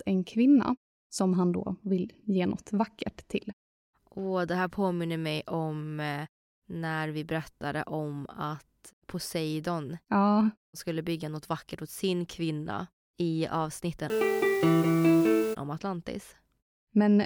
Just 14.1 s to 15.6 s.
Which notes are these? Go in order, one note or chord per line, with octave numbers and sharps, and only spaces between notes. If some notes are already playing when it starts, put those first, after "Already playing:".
Already playing: A3
G4
G4
E3
E3
E4
A3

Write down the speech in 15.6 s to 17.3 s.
om Atlantis. men